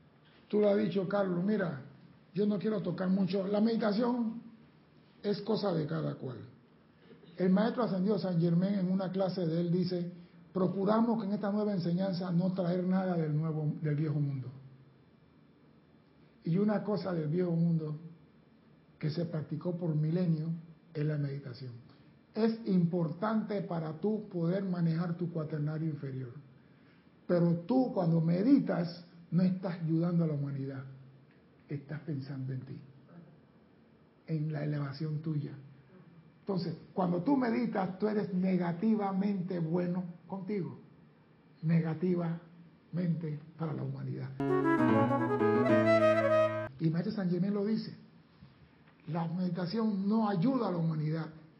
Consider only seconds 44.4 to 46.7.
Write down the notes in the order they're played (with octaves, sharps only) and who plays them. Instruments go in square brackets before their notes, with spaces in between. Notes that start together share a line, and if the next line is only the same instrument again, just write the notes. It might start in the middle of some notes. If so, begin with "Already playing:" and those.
Already playing: [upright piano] C#3
[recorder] F#4
E4
[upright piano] B2 [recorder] D#4
[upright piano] A2
[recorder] C#4
[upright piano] B2
[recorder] C#4
E4
G#4
[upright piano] A2 [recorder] G#4
[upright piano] B2
[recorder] E5
[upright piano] A2 [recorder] D#5
[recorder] E5
D#5
E5
C#5
D#5